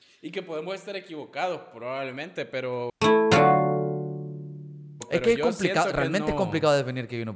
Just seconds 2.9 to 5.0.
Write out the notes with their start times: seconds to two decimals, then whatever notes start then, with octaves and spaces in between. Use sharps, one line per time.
3.01 A3 E4
3.31 D3 F#3 F4 F#4 F5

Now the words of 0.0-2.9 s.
Y que podemos estar equivocados, probablemente, pero.